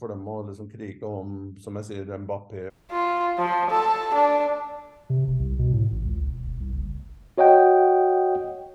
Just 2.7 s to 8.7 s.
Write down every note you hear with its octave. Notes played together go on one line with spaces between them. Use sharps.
F4
F3
A4
D4
C3
E1
C2
B2
A2
A1
C#2
E1
E1
C2
F#1
F#4 C#5 D#5 F#5 G5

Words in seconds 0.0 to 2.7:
for dem å liksom krige om som jeg sier, Mbappé